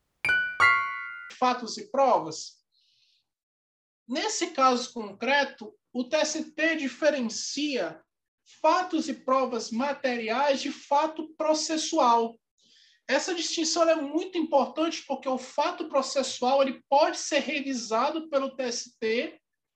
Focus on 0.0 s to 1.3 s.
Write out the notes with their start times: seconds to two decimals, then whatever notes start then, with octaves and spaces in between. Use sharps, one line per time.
0.25 F#6 D7
0.60 C#6 F6 B6 C7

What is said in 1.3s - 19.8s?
fatos e provas? Nesse caso concreto, o TST diferencia fatos e provas materiais de fato processual. Essa distinção é muito importante porque o fato processual ele pode ser revisado pelo TST